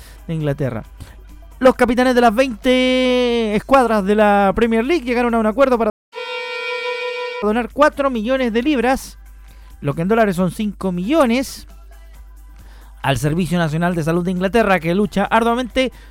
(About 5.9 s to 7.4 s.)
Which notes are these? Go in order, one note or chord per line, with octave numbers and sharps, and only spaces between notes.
A#4 B4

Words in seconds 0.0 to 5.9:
de Inglaterra. Los capitanes de las 20 escuadras de la Premier League llegaron a un acuerdo para